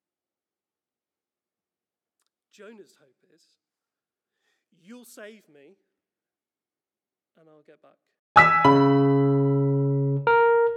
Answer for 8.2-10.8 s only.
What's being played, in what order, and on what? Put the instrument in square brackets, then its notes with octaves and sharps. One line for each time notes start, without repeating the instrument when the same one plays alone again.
[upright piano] G#5 E6 B6
[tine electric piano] C#3 [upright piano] B5
[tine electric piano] A#4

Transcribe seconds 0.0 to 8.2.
Jonah's hope is You'll save me, and I'll get back